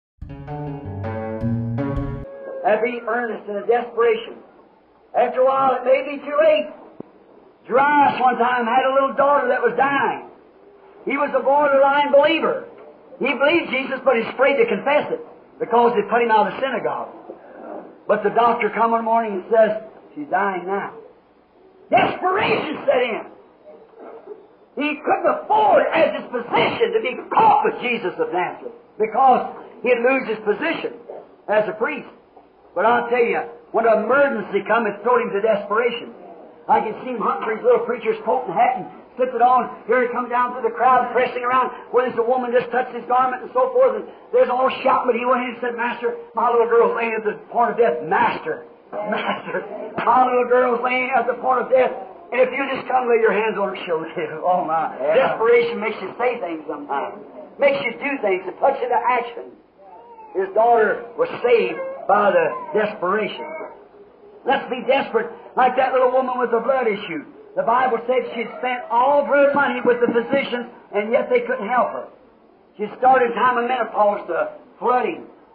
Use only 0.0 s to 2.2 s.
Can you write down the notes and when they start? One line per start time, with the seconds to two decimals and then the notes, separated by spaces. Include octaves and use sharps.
0.22 D3
0.29 C#3
0.47 D3
0.66 C#3
0.85 G2
1.04 A2
1.41 A#2
1.78 C#3
1.96 C#3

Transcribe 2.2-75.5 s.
And be earnest in a desperation. After a while, it may be too late. Jairus one time had a little daughter that was dying. He was a borderline believer. He believed Jesus, but he's afraid to confess it because they put him out of the synagogue. But the doctor come one morning and says, she's dying now. Desperation set in. He couldn't afford, as his position, to be caught with Jesus of Nazareth because he'd lose his position as a priest. But I'll tell you, when an emergency come, it threw him to desperation. I can see him hunting for his little preacher's coat and hat and slip it on. Here he comes down through the crowd, pressing around. Where there's a woman just touched his garment and so forth. And there's all shouting, but he went in and said, Master, my little girl's laying at the point of death. Master, Master, my little girl's laying at the point of death. And if you just come lay your hands on her, she'll live. Oh my. Desperation makes you say things sometimes. Makes you do things. It puts you to action. His daughter was saved by the desperation. Let's be desperate like that little woman with the blood issue. The Bible said she'd spent all of her money with the physicians, and yet they couldn't help her. She started time of menopause to flooding